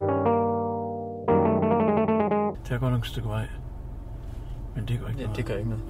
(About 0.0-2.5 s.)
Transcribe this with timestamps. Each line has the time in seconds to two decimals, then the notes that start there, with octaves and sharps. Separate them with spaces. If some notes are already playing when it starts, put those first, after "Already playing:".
Already playing: G2 D#3 G3
0.09 C#4
0.26 A#3
1.28 F#2 D#3 G3 A#3
1.45 A3
1.62 A3
1.71 A#3
1.80 A3
1.88 G#3
1.97 A3
2.08 A3
2.20 G#3
2.31 G#3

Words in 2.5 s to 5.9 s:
Det er godt nok et stykke vej. Men det gør ikke ja, noget. det gør ikke noget.